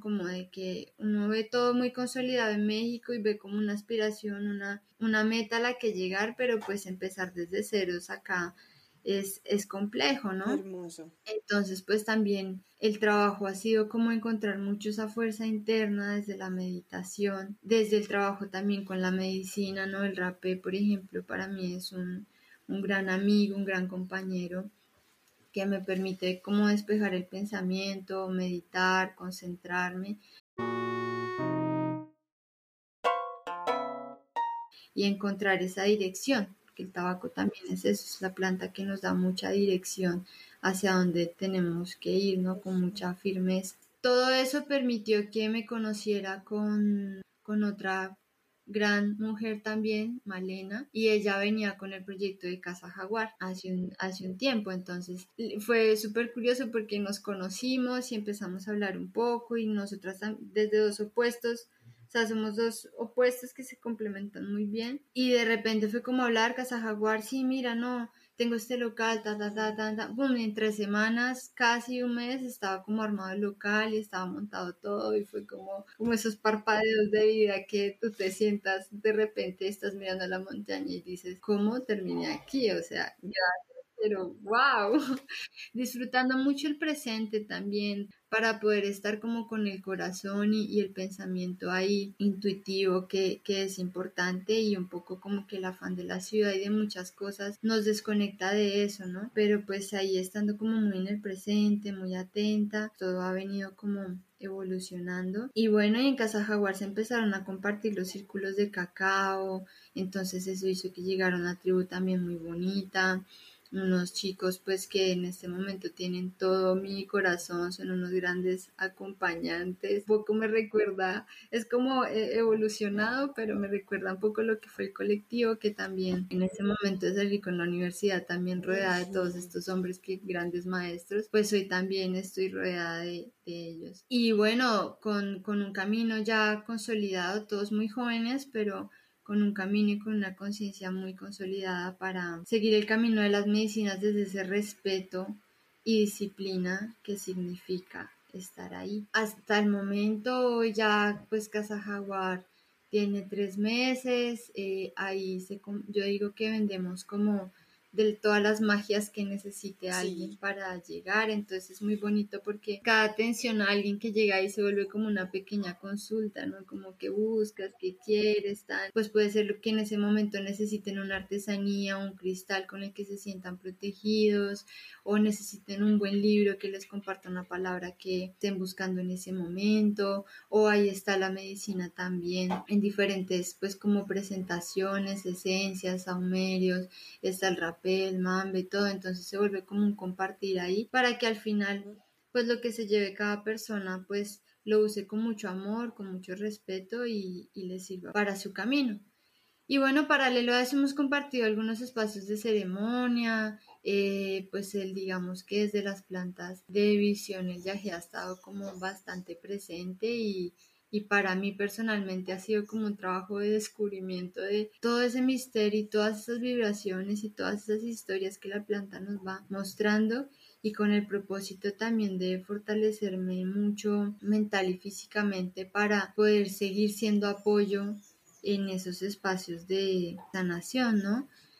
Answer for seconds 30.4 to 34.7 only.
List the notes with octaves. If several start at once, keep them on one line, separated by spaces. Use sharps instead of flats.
A#2 F#4 G#4
C3 F3 D#4
B4 C5 F5 C#6
F3
C#3 B3 E5
A#5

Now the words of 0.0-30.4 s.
Como de que uno ve todo muy consolidado en México y ve como una aspiración, una, una meta a la que llegar, pero pues empezar desde ceros acá es, es complejo, ¿no? Hermoso. Entonces, pues también el trabajo ha sido como encontrar mucho esa fuerza interna desde la meditación, desde el trabajo también con la medicina, ¿no? El rapé, por ejemplo, para mí es un, un gran amigo, un gran compañero que me permite como despejar el pensamiento, meditar, concentrarme